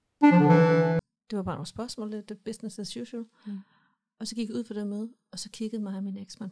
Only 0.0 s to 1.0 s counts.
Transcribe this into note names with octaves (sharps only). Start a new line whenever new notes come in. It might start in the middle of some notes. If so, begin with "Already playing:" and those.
D4
F3
D3
E3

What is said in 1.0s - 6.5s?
Det var bare nogle spørgsmål, det business as usual. Mm. Og så gik vi ud på det møde, og så kiggede mig og min eksmand